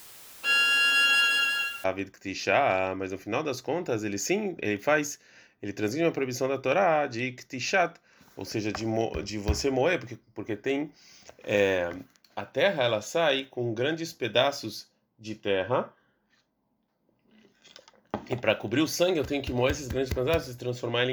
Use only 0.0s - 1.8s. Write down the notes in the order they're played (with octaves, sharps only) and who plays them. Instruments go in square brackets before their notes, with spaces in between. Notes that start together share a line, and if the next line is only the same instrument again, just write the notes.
[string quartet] F6 G#6